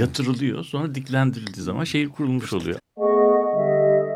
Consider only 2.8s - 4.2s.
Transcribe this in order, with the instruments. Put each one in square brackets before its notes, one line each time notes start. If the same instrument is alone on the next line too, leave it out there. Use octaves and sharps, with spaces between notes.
[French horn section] A3 B3 G#4 [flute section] D#5 F#5 C#6
[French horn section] D3 G3 [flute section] D#5 E5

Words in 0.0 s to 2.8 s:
yatırılıyor sonra diklendirildiği zaman şehir kurulmuş oluyor.